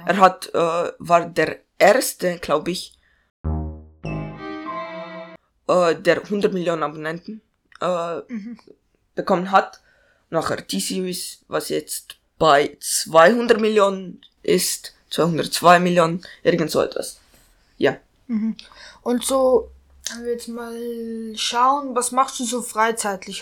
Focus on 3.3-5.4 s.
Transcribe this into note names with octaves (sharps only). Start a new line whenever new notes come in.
D#2
G#1 G#2 C3 E7
D#4 G4
F3 E4 C6